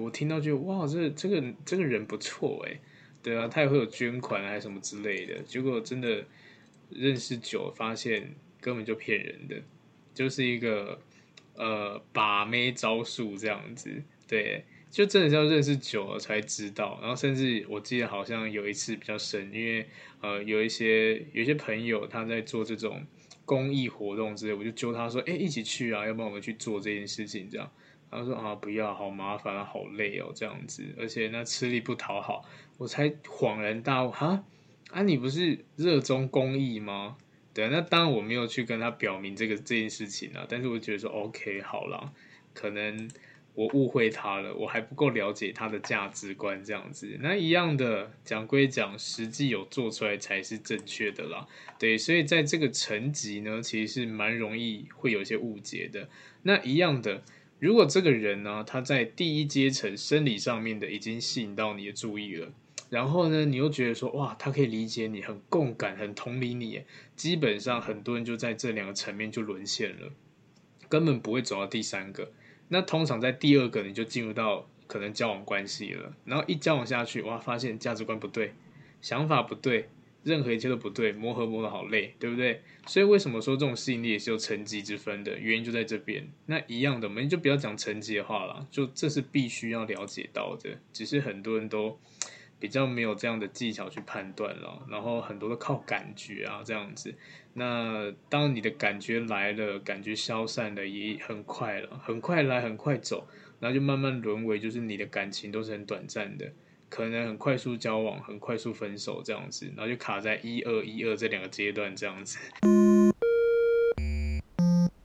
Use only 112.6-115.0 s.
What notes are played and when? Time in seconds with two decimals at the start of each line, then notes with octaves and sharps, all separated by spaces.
112.63 G#3 F4
113.22 A#4
113.98 D2
114.59 F3